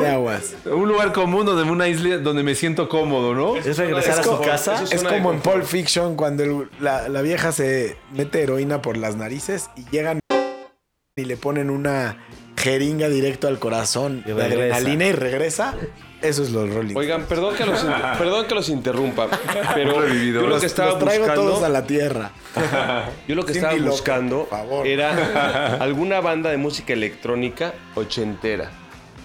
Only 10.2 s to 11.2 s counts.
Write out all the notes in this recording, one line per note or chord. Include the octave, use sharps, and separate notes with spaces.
C#4 G4 C5